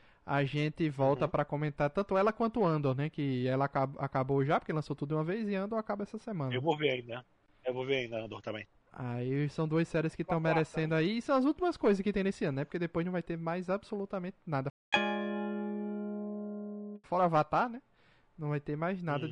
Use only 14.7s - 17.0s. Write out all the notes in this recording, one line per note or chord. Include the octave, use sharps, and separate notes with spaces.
G#3 F4 D5 G#5